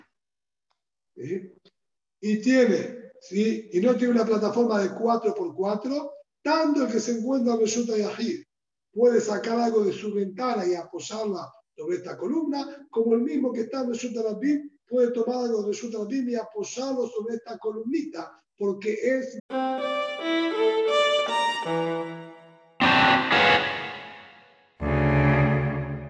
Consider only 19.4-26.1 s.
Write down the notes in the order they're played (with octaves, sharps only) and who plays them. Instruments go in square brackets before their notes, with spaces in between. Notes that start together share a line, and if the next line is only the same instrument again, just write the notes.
[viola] C4
D5
E4
A4
D5
A#5
E3
[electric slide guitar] C4 D4 F#4 C5
G#4 A#4 B4 C#5 F5 F#5
[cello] D2 C#3